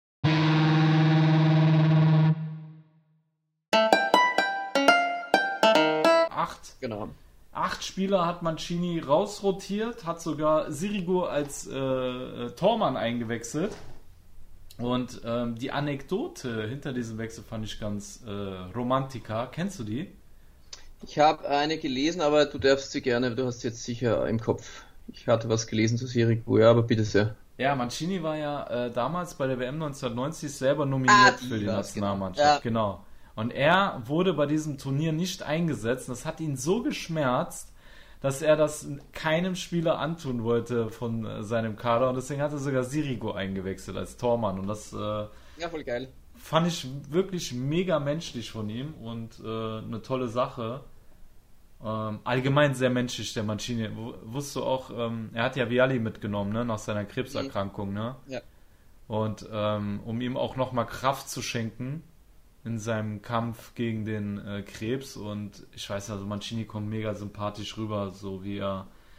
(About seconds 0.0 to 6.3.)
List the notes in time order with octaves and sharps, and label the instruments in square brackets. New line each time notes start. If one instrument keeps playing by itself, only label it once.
[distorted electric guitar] D#3 E4
[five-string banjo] A3
G5
B5
G5
C#4
F5
G5
A3
D#3
E4